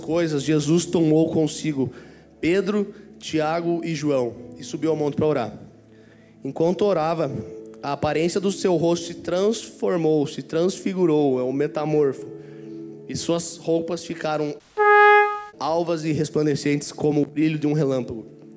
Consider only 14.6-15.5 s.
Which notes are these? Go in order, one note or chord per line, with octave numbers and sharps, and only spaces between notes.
G#4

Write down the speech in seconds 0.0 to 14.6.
coisas, Jesus tomou consigo Pedro, Tiago e João e subiu ao monte para orar. Enquanto orava, a aparência do seu rosto se transformou, se transfigurou, é um metamorfo e suas roupas ficaram